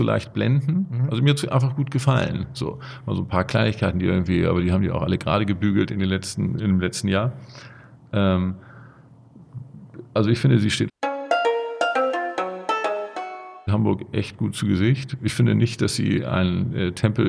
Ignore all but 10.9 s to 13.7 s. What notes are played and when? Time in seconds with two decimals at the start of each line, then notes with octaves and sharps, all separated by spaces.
11.03 C#4
11.31 F5
11.45 A#4
11.81 F5
11.95 C4
12.13 F4
12.38 F#3
12.69 A4
12.84 G#3
13.16 F#4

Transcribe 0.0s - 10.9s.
leicht blenden. Mhm. Also mir hat es einfach gut gefallen. So, also ein paar Kleinigkeiten, die irgendwie, aber die haben die auch alle gerade gebügelt in den letzten, im letzten Jahr. Ähm, also ich finde, sie steht